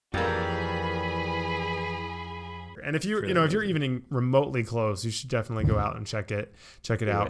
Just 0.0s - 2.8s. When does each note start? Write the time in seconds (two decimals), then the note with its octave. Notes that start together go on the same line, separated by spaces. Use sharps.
0.14 F2 E3 G3 A#3 G#4 B5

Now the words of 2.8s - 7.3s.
And if you really you know if you're even remotely close, you should definitely go out and check it check it Do out it.